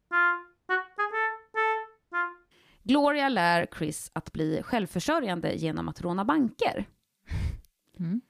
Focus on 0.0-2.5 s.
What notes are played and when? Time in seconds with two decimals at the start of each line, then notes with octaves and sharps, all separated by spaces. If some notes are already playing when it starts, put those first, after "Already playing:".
0.12 F4
0.70 F#4
0.99 G#4
1.13 A4
1.56 A4
2.13 F4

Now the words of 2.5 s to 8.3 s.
Gloria lär Chris att bli självförsörjande genom att råna banker. Mm.